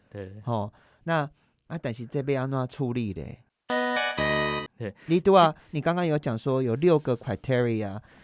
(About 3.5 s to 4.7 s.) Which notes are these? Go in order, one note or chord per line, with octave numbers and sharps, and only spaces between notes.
B3 D#5
D5 F#5 G#5
D2 D#5 B5 D#6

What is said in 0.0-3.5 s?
对，哦，那啊，但是这边要怎处理嘞？